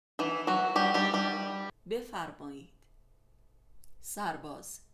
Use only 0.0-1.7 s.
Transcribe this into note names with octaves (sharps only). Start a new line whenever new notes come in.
E3 E4
F#3 F#4
G3 G4
G3 G4
G3 G4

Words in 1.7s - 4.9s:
بفرمایید. سرباز.